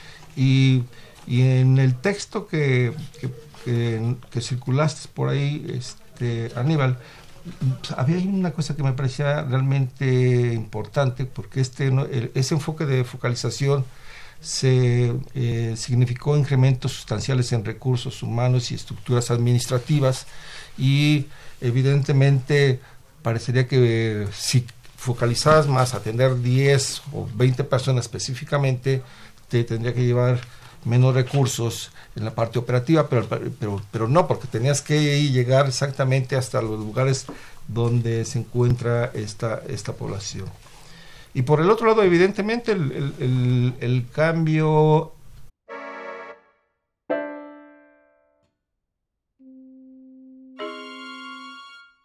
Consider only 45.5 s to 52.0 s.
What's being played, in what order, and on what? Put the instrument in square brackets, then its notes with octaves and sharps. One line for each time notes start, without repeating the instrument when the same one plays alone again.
[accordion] F#2 A3 A#4 C#5 D5 E5
[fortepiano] D4 C5 D5 E5
[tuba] C4
[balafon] E4 G#4 D#5 [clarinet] C6 [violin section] C#6 F6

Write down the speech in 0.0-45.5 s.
Y, y en el texto que, que, circulaste por ahí, este, Aníbal, había una cosa que me parecía realmente importante, porque este, ese enfoque de focalización se eh, significó incrementos sustanciales en recursos humanos y estructuras administrativas y evidentemente parecería que si focalizabas más atender 10 o 20 personas específicamente, te tendría que llevar menos recursos en la parte operativa, pero, pero, pero no, porque tenías que llegar exactamente hasta los lugares donde se encuentra esta, esta población. Y por el otro lado, evidentemente, el, cambio